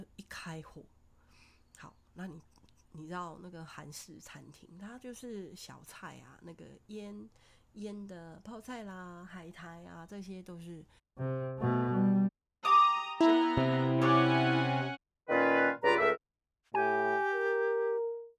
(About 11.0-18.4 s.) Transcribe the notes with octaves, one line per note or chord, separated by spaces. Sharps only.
C3
B2 A3
G3
G4 A#5 D6 D#6
B3 E4 A#5
C3
C#4 G4 C#5 D5 F#5 G#5
A#2 D#3 C#4 F4 B4
C#2 G2 F4 B4 D5 A#5
C#2 A3 A#4 E5
A2 G4 G#5
A#4